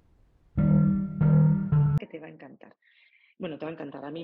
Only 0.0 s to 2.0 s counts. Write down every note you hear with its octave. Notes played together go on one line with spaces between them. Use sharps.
D#3 G3
D#3 G3
D3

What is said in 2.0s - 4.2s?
que te va a encantar. Bueno, te va a encantar. A mí